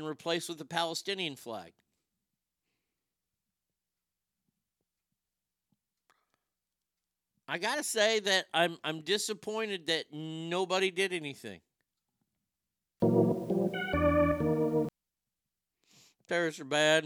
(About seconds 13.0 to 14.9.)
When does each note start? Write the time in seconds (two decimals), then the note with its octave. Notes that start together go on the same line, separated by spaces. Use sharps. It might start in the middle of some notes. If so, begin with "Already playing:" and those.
13.02 A#2 E3 F#3 A#3
13.50 F3 G3
13.74 F#5
13.93 E2 D4 D5
14.40 D#3 A#3